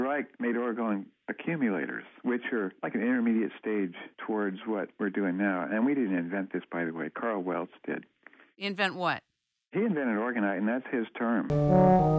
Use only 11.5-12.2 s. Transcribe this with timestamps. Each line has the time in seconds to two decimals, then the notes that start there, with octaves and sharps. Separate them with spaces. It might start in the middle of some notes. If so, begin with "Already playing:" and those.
Already playing: D3
11.70 F#3
11.99 D#3